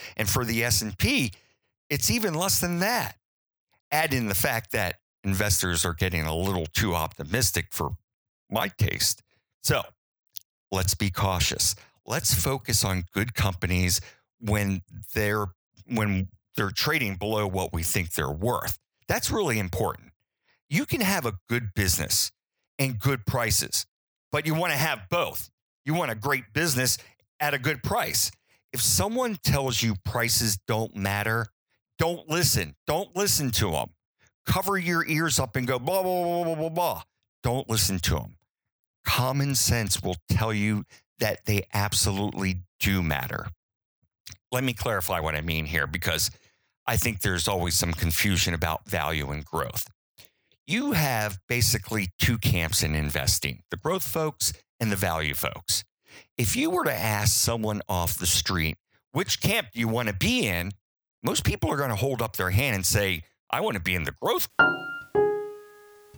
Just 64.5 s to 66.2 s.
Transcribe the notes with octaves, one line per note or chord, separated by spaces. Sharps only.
F6
G#4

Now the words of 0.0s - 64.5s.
And for the S&P, it's even less than that. Add in the fact that investors are getting a little too optimistic for my taste. So, let's be cautious let's focus on good companies when they're when they're trading below what we think they're worth. That's really important. You can have a good business and good prices, but you want to have both. You want a great business at a good price. If someone tells you prices don't matter, don't listen. Don't listen to them. Cover your ears up and go blah, blah, blah, blah, blah, blah. Don't listen to them. Common sense will tell you that they absolutely do matter. Let me clarify what I mean here because I think there's always some confusion about value and growth. You have basically two camps in investing the growth folks and the value folks. If you were to ask someone off the street, which camp do you want to be in? Most people are going to hold up their hand and say, I want to be in the growth